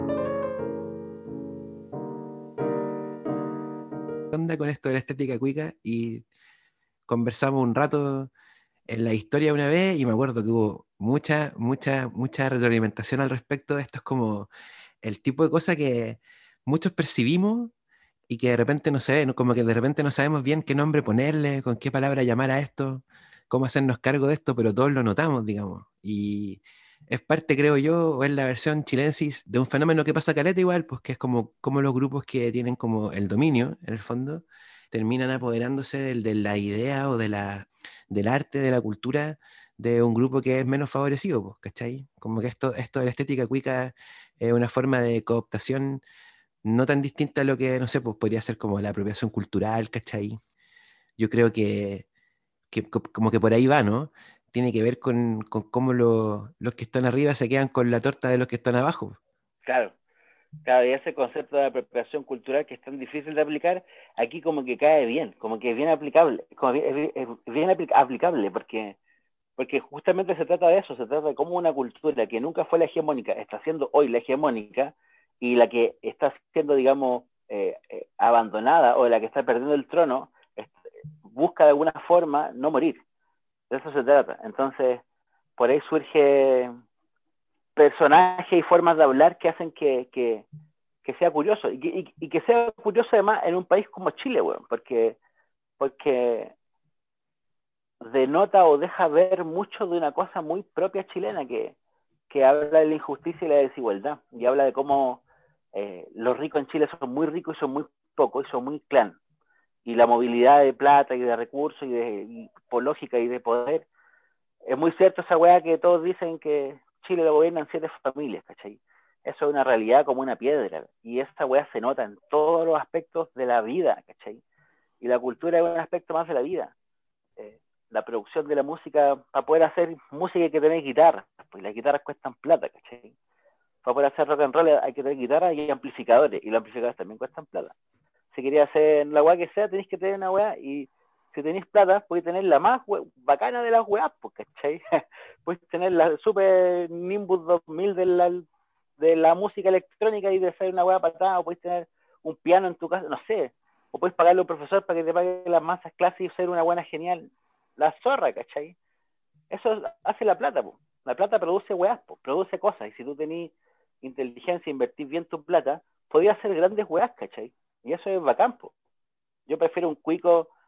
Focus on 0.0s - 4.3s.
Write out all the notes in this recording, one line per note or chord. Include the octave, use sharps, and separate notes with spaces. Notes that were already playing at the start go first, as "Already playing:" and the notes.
Already playing: F#2 C#3 E3 A3
D5
C5
C#5
C5
F#2 C#3 E3 A3 A#4
F#2 C#3 E3 A3
D3 G3 A#3 D#4
D3 G3 A#3 D#4 A#4
D3 G3 A#3 D#4
D3 G3 A#3 D#4 A#4
A#4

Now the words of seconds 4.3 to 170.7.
onda con esto de la estética cuica? Y conversamos un rato en la historia una vez y me acuerdo que hubo mucha, mucha, mucha retroalimentación al respecto. Esto es como el tipo de cosa que muchos percibimos y que de repente no sé, como que de repente no sabemos bien qué nombre ponerle, con qué palabra llamar a esto, cómo hacernos cargo de esto, pero todos lo notamos, digamos. Y es parte, creo yo, o es la versión chilensis de un fenómeno que pasa caleta igual, pues que es como, como los grupos que tienen como el dominio, en el fondo, terminan apoderándose del, de la idea o de la, del arte, de la cultura de un grupo que es menos favorecido, ¿cachai? Como que esto, esto de la estética cuica es una forma de cooptación no tan distinta a lo que, no sé, pues podría ser como la apropiación cultural, ¿cachai? Yo creo que, como que por ahí va, ¿no? Tiene que ver con, cómo los que están arriba se quedan con la torta de los que están abajo. Claro, claro, y ese concepto de apropiación cultural que es tan difícil de aplicar, aquí como que cae bien, como que es bien aplicable, como es bien aplicable, porque porque justamente se trata de eso, se trata de cómo una cultura que nunca fue la hegemónica está siendo hoy la hegemónica, y la que está siendo, digamos, eh, eh, abandonada o la que está perdiendo el trono, busca de alguna forma no morir. De eso se trata. Entonces, por ahí surge personajes y formas de hablar que hacen que, que, sea curioso. Y, y, que sea curioso además en un país como Chile, bueno, porque, porque denota o deja ver mucho de una cosa muy propia chilena que, que habla de la injusticia y la desigualdad. Y habla de cómo eh, los ricos en Chile son muy ricos y son muy pocos y son muy clan. Y la movilidad de plata y de recursos y de política y de poder, es muy cierto esa weá que todos dicen que Chile lo gobiernan siete familias, ¿cachai? Eso es una realidad como una piedra. Y esa weá se nota en todos los aspectos de la vida, ¿cachai? Y la cultura es un aspecto más de la vida. Eh, la producción de la música, para poder hacer música hay que tener guitarras, pues las guitarras cuestan plata, ¿cachai? para poder hacer rock and roll hay que tener guitarra y amplificadores, y los amplificadores también cuestan plata. Si querías hacer la weá que sea, tenéis que tener una weá, y si tenéis plata, podéis tener la más bacana de las weas, pues, ¿cachai? podéis tener la super Nimbus 2000 de la, de la música electrónica y de hacer una weá patada, o podéis tener un piano en tu casa, no sé, o puedes pagarle a un profesor para que te pague las masas clases y ser una buena genial. La zorra, ¿cachai? Eso hace la plata, pues. La plata produce weas, produce cosas, y si tú tenés inteligencia, invertir bien tu plata, podías hacer grandes weas, ¿cachai? Y eso es bacán, Yo prefiero un cuico